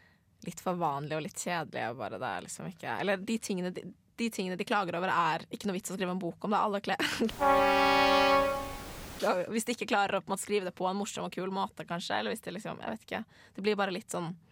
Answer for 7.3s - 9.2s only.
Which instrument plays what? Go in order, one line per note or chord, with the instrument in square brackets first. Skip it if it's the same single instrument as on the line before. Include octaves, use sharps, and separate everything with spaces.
[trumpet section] G3 C#4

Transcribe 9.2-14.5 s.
Hvis de ikke klarer å skrive det på en morsom og kul måte, kanskje. Eller hvis det liksom Jeg vet ikke. Det blir bare litt sånn